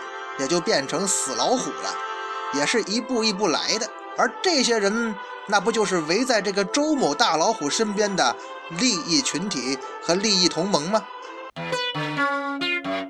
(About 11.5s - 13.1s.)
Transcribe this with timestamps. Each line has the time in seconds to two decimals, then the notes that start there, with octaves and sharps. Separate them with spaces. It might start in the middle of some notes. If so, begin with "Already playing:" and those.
11.56 E2
11.72 B4
11.95 D3
12.17 C#4
12.61 F4
12.84 F#2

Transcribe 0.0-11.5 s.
也就变成死老虎了，也是一步一步来的。而这些人，那不就是围在这个周某大老虎身边的利益群体和利益同盟吗？